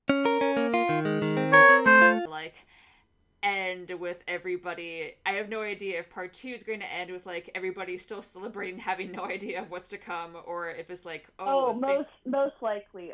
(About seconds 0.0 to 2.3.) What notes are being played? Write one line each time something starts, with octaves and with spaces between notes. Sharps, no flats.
C#4
A#4
C#4
A#3
F4
D#3
G#3
D#3
C4
A#4 C#5
C4
A3 C5
F4